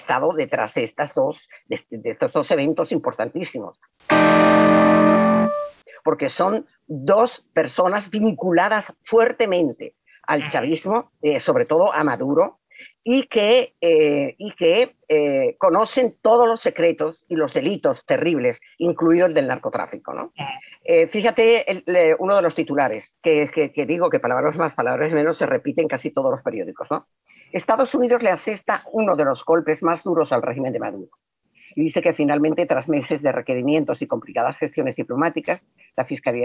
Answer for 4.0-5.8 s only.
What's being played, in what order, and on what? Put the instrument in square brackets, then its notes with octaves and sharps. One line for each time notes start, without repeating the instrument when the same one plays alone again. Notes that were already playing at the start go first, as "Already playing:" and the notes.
[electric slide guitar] F3 A3 G4 [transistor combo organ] D#4 [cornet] D5